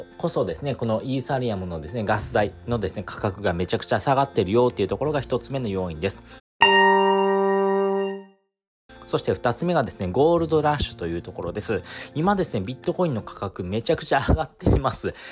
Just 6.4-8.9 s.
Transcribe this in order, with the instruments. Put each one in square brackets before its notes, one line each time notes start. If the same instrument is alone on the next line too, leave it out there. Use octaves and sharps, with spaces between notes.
[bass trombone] G3 [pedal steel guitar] A#5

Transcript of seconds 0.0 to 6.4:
こそですね、このイーサリアムのですね、ガス代のですね、価格がめちゃくちゃ下がってるよっていうところが一つ目の要因です。